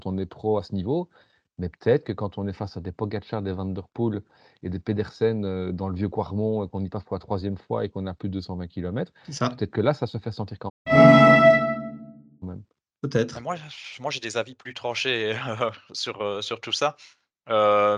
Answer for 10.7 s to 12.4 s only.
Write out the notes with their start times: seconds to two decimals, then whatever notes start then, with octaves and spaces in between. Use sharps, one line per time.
10.91 D2 C#3 E3 A#3 C#4 E5